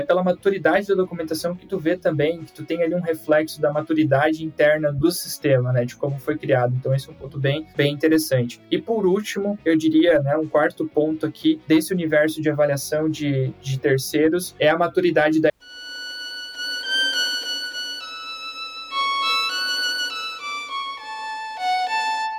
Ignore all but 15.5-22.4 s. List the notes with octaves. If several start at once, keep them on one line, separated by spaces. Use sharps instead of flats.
F#6
F#6
G6
F#6
F#6
F#6
E6
C#6
E6
F#6
E6
D6
C#6
A5
F#5
A5